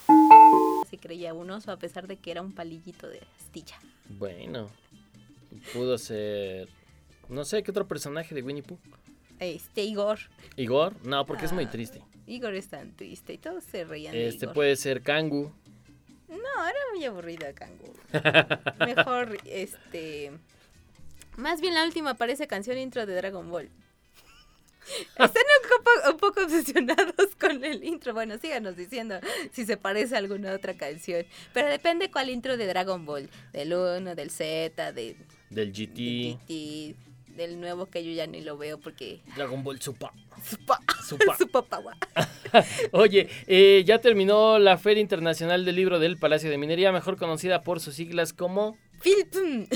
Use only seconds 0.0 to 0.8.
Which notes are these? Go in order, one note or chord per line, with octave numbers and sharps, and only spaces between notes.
D#4
A4 A5
F#4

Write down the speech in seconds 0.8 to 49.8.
se creía un oso a pesar de que era un palillito de astilla. Bueno, pudo ser... No sé, ¿qué otro personaje de Winnie Pooh? Este, Igor. ¿Igor? No, porque es muy Ah, triste. Igor es tan triste y todos se reían de Este Igor. puede ser Kangu. No, era muy aburrida Kangu. Mejor, este... Más bien la última parece canción intro de Dragon Ball. Están un poco, un poco obsesionados con el intro. Bueno, síganos diciendo si se parece a alguna otra canción. Pero depende cuál intro de Dragon Ball. Del 1, del Z, de, Del del GT. Del nuevo que yo ya ni lo veo porque... Dragon Ball Super. Supa, Supa. supa pawa. Oye, eh, ya terminó la Feria Internacional del Libro del Palacio de Minería, mejor conocida por sus siglas como... Philpum.